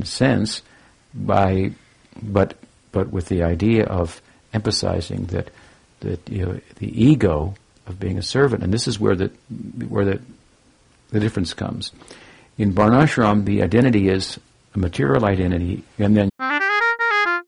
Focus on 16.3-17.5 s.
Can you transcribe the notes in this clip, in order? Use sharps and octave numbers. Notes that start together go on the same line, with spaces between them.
C4
D4
G4
G#4
A#4
A#4
G#4
F4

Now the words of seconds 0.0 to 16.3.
sense, by, but, but with the idea of emphasizing that, that you know, the ego of being a servant, and this is where the, where the, the difference comes. In Varnashram, the identity is a material identity, and then